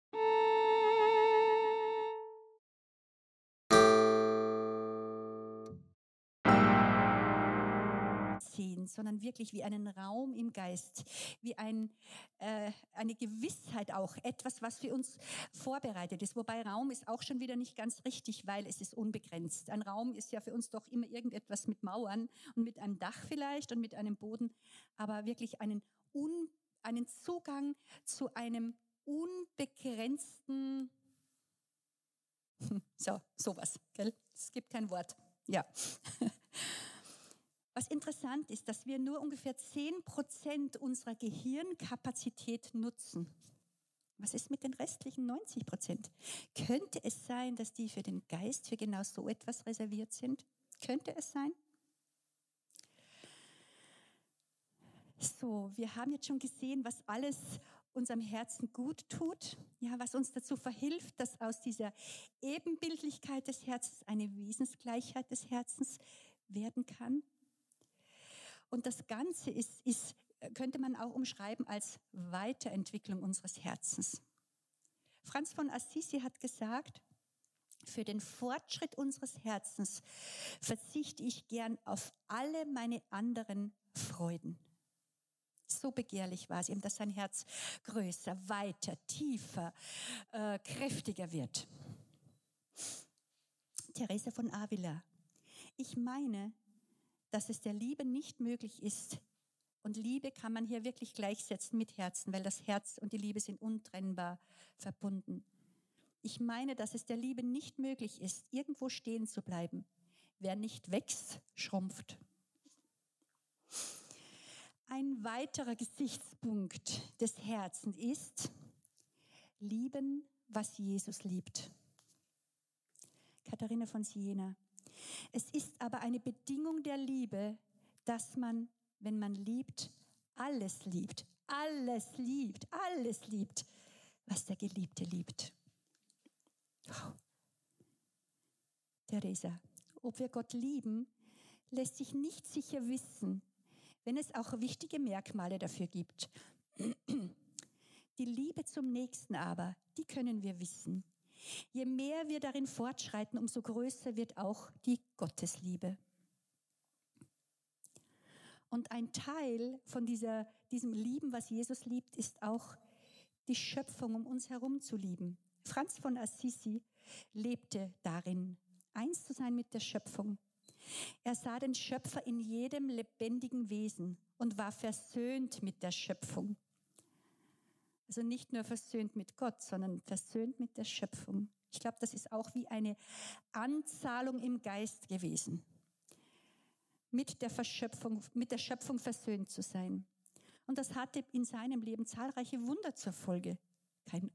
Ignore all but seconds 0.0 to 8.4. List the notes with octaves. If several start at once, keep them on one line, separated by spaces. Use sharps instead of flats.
A4 A#5
A2 G4
A#1 G#2 G3 A#3 G5 E6